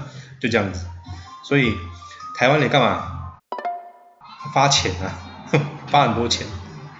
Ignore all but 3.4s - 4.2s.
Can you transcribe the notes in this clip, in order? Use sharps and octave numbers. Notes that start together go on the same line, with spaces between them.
B5
D5
F5